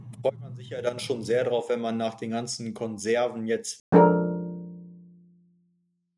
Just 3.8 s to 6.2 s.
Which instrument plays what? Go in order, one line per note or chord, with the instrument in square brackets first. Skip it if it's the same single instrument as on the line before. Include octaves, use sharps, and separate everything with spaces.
[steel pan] F3 G#3 D4 A4 A#4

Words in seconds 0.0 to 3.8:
freut man sich ja dann schon sehr drauf, wenn man nach den ganzen Konserven jetzt